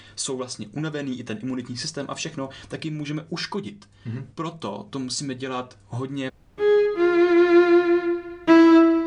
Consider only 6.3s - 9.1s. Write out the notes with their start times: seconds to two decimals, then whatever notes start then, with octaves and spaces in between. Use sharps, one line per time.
6.59 G#4
6.97 F4
8.48 E4